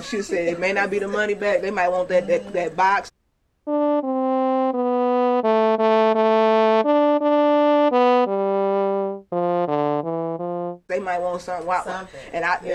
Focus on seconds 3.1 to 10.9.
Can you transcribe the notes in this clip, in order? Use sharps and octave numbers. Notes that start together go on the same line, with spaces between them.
D4
C4
B3
A3
A3
A3
D4
D4
B3
G3
F3
D3
E3
F3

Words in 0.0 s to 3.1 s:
She said it may not be the money back. They might want that that, that box.